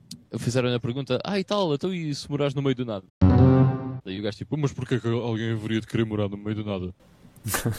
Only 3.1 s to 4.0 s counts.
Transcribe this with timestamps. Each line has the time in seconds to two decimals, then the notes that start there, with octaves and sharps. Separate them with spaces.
3.21 F#2
3.30 B2
3.38 C3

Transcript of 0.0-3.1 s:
Fizeram-lhe a pergunta, ah e tal, então e se morares no meio do nada?